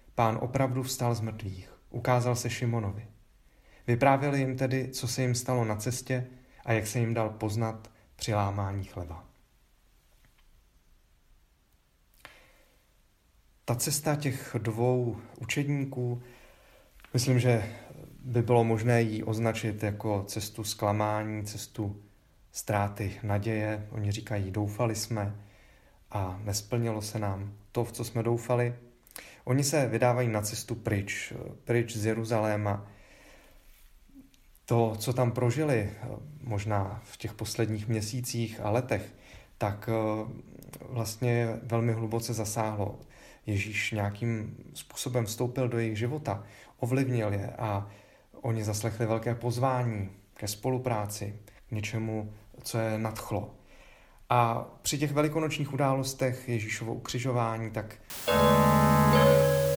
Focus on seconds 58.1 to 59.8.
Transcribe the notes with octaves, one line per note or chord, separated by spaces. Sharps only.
E2 D3 G#3 A3 B4 D5
B4 C#5 G#6